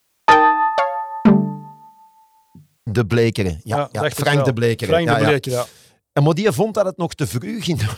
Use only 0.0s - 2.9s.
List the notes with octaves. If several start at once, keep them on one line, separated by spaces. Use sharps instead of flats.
D#4 A#4 G5 A5 D#6 A6
C#5 F5
D3 G3 A3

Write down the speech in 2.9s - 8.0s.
De Blekeren, ja. Frank de Blekeren. Frank de ja. Blekeren, ja. En maar die vond dat het nog te vroeg, in,